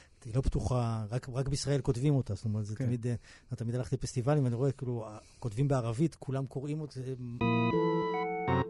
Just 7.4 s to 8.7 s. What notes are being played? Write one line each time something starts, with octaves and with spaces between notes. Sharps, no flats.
A#2 F3 F#3 A#3 E4 B5 D#6
E3 A4
F#5
F#2 C3 A#5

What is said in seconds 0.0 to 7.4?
היא לא פתוחה, רק, רק בישראל כותבים אותה, זאת אומרת, זה okay. כן. תמיד, uh, תמיד הלכתי לפסטיבלים, ואני רואה, כאילו, כותבים בערבית, כולם קוראים אותה,